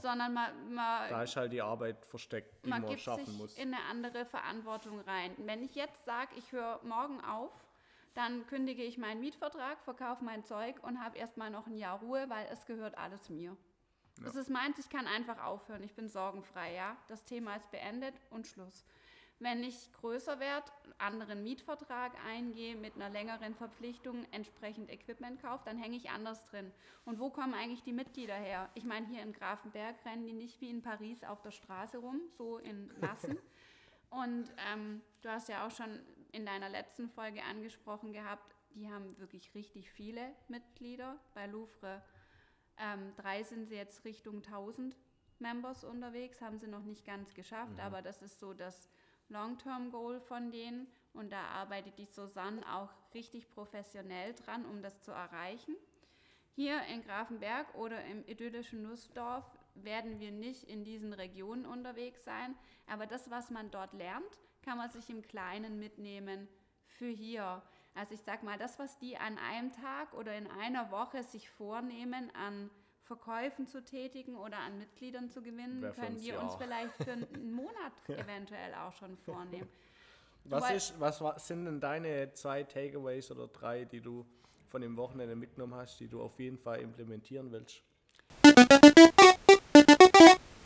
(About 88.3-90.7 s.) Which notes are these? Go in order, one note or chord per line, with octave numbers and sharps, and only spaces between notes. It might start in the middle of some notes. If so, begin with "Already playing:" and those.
D4
B3
C#4
D4
E4
G4
F#4
G4
D4
D4
F#4
G4
E4
F#4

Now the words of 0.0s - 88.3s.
sondern man, man, Da ist halt die Arbeit versteckt, die man, man gibt schaffen sich muss. in eine andere Verantwortung rein. Wenn ich jetzt sage, ich höre morgen auf, dann kündige ich meinen Mietvertrag, verkaufe mein Zeug und habe erstmal noch ein Jahr Ruhe, weil es gehört alles mir. Das ist meins, ich kann einfach aufhören, ich bin sorgenfrei, ja. Das Thema ist beendet und Schluss. Wenn ich größer werde, einen anderen Mietvertrag eingehe, mit einer längeren Verpflichtung entsprechend Equipment kaufe, dann hänge ich anders drin. Und wo kommen eigentlich die Mitglieder her? Ich meine, hier in Grafenberg rennen die nicht wie in Paris auf der Straße rum, so in Massen. Und ähm, du hast ja auch schon in deiner letzten Folge angesprochen gehabt, die haben wirklich richtig viele Mitglieder. Bei Louvre ähm, drei sind sie jetzt Richtung 1000 Members unterwegs, haben sie noch nicht ganz geschafft, aber das ist so das Long-Term-Goal von denen. Und da arbeitet die Susanne auch richtig professionell dran, um das zu erreichen. Hier in Grafenberg oder im idyllischen Nussdorf werden wir nicht in diesen Regionen unterwegs sein, aber das, was man dort lernt, kann man sich im Kleinen mitnehmen für hier. Also ich sag mal, das, was die an einem Tag oder in einer Woche sich vornehmen, an Verkäufen zu tätigen oder an Mitgliedern zu gewinnen, für können wir ja uns auch. vielleicht für einen Monat eventuell auch schon vornehmen. Was, ist, was wa- sind denn deine zwei Takeaways oder drei, die du von dem Wochenende mitgenommen hast, die du auf jeden Fall implementieren willst?